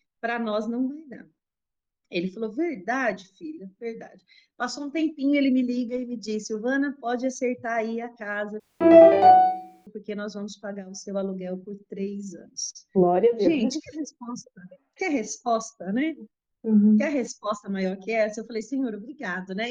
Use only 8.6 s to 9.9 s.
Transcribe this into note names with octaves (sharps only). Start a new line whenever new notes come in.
E4
E5
G4
D5
F#5